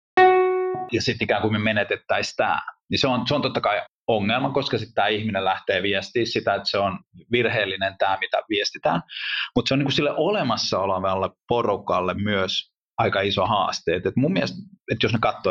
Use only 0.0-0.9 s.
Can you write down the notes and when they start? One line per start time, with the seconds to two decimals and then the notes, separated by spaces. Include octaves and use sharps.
0.17 F#4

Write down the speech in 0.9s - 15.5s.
ja sitten ikään kuin me menetettäisiin tämä. Niin se on, se on totta kai ongelma, koska sitten tämä ihminen lähtee viestiä sitä, että se on virheellinen tämä, mitä viestitään. Mutta se on niin kuin sille olemassa olevalle porukalle myös aika iso haaste. Et, et mun mielestä, että jos ne katsoo,